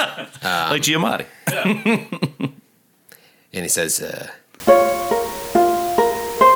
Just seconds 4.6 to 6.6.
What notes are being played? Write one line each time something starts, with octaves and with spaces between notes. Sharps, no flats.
F4 C#5
A#4
F4
A#4
C5